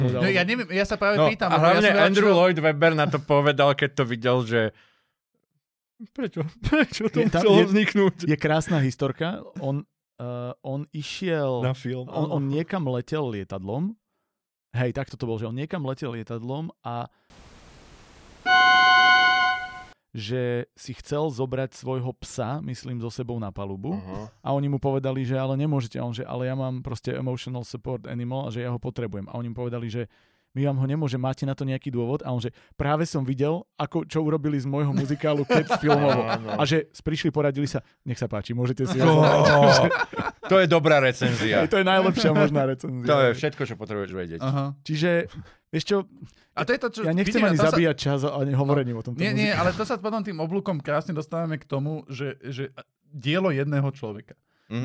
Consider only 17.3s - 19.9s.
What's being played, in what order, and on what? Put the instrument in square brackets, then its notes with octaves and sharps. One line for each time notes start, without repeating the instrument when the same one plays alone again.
[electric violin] F#5 C6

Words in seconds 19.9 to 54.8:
že si chcel zobrať svojho psa, myslím, so sebou na palubu. Aha. A oni mu povedali, že ale nemôžete. A on, že ale ja mám proste emotional support animal a že ja ho potrebujem. A oni mu povedali, že my vám ho nemôžeme, máte na to nejaký dôvod? A on, že práve som videl, ako, čo urobili z môjho muzikálu Cats filmovo. A že prišli, poradili sa, nech sa páči, môžete si ho Oh, to je dobrá recenzia. To je najlepšia možná recenzia. To je všetko, čo potrebuješ vedieť. Aha. Čiže, vieš čo, A to je to, čo... ja nechcem vidíme, ani to sa- zabíjať čas ani hovorením o tomto Nie, nie, muzikále. ale to sa potom tým oblúkom krásne dostávame k tomu, že, že dielo jedného človeka. Mhm.